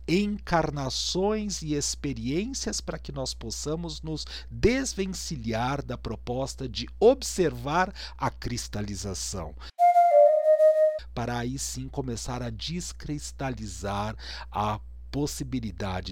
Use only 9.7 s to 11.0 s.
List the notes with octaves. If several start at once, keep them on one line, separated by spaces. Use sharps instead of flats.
F5
F5
D5
D#5
D#5
D#5
D#5